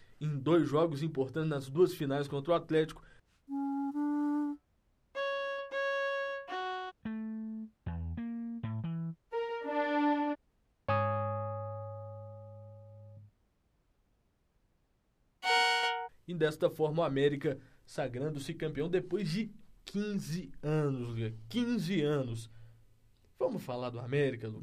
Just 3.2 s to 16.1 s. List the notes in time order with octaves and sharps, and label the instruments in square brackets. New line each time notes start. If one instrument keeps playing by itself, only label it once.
[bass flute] C#4
D4
[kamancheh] C#5
C#5
F#4
[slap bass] A3
E2
A#3
A2
E3
[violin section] A#4
D4
[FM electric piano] G#2 [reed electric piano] C#5 G#5 D#6
[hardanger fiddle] A#4 F#5